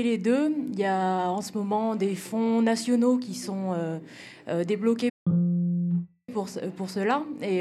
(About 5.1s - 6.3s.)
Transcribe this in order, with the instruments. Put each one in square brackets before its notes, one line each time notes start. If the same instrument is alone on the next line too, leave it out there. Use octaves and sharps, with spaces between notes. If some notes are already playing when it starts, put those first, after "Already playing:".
[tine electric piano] F3